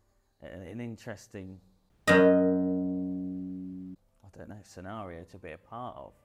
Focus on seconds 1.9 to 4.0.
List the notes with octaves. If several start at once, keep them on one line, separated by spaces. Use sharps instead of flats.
F#2 D#5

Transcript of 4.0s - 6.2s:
I don't know, scenario to be a part of.